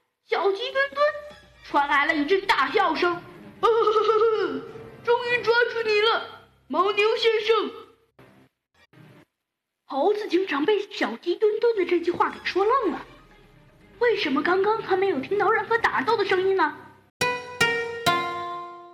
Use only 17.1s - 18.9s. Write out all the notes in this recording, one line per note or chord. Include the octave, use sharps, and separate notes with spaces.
B4
A#4
F4